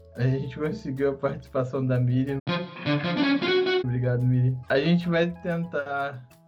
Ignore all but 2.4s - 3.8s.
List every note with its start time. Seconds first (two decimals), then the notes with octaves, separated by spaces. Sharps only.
2.48 F3
2.86 D3
3.04 F3
3.17 D4
3.23 C#4
3.42 F4
3.48 F#4
3.67 F#4